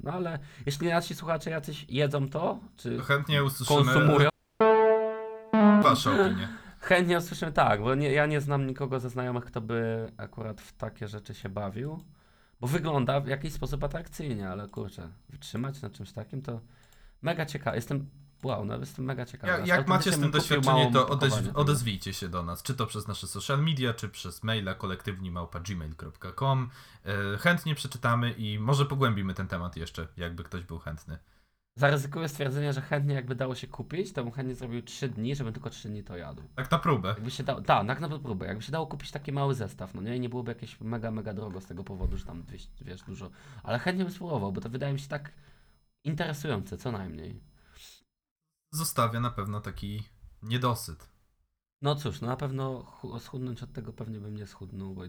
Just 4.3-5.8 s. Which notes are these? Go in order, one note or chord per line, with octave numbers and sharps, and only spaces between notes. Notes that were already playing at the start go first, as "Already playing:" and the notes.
A3
A3
G#3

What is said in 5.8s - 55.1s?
opinie. chętnie usłyszymy tak, bo nie, ja nie znam nikogo ze znajomych, kto by akurat w takie rzeczy się bawił, bo wygląda w jakiś sposób atrakcyjnie, ale kurczę, wytrzymać na czymś takim to mega ciekawe. Jestem, wow, no jestem mega ciekawy. Ja, jak macie z tym doświadczenie, to odeź, odezwijcie się do nas, czy to przez nasze social media, czy przez maila kolektywni.gmail.com. E, Chętnie przeczytamy i może pogłębimy ten temat jeszcze, jakby ktoś był chętny. Zaryzykuję stwierdzenie, że chętnie jakby dało się kupić, to bym chętnie zrobił 3 dni, żebym tylko 3 dni to jadł. Tak na próbę. Jakby się dało, tak, tak na próbę. Jakby się dało kupić taki mały zestaw, no nie? I nie byłoby jakieś mega, mega drogo z tego powodu, że tam wiesz, wiesz dużo. Ale chętnie bym spróbował, bo to wydaje mi się tak interesujące, co najmniej. Zostawia na pewno taki niedosyt. No cóż, no na pewno chu- schudnąć od tego pewnie bym nie schudnął, bo i